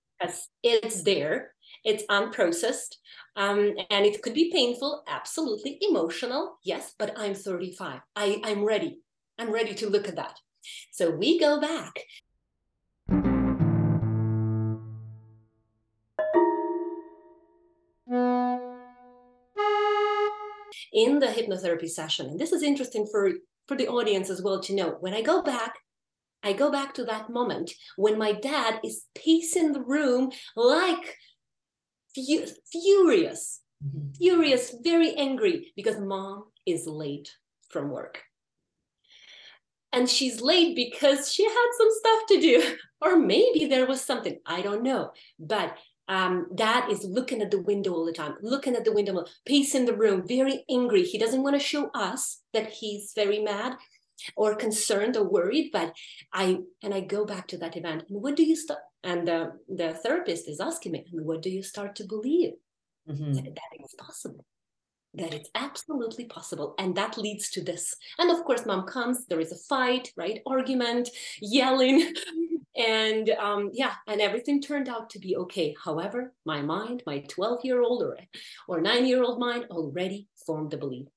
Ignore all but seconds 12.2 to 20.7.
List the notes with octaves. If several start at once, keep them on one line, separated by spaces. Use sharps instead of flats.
E1 F#3 D4
A#1 G3 C4
A2 D3 E3
A2
D#5
E4 F4 G#4 E5
B3
G#4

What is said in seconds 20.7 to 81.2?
in the hypnotherapy session, and this is interesting for, for the audience as well to know. When I go back, I go back to that moment when my dad is pacing the room like fu- furious, mm-hmm. furious, very angry because mom is late from work and she's late because she had some stuff to do. Or maybe there was something. I don't know. But um, dad is looking at the window all the time looking at the window. Pacing the room very angry. He doesn't want to show us that he's very mad or concerned or worried but i and i go back to that event. And what do you start and the, the therapist is asking me and what do you start to believe? Mm-hmm. that, it's possible that it's absolutely possible. And that leads to this. And of course mom comes there is a fight right? Argument yelling. And um, yeah and everything turned out to be okay. However my mind my 12 year old or or 9 year old mind already formed the belief.